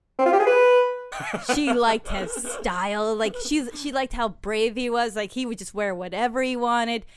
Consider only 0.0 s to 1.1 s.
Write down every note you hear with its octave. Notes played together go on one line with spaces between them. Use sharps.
C4
F4
G4
G#4
B4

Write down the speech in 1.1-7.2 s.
she liked his style. Like she's she liked how brave he was. Like he would just wear whatever he wanted.